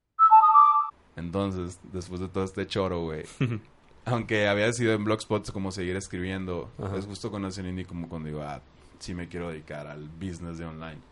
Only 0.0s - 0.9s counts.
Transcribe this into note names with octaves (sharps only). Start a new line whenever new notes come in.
E6
A5
D#6
D6